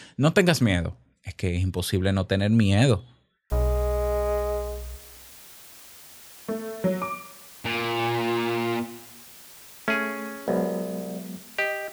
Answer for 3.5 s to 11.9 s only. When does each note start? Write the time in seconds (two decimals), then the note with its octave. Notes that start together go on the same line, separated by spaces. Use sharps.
3.52 B1 G#3
6.48 A3
6.84 F#3
7.02 D6
7.65 A#2
9.88 A3 C#4 G#4
10.48 C2 F#3 G#3 B3
11.58 G4 D#5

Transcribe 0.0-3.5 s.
no tengas miedo. Es que es imposible no tener miedo.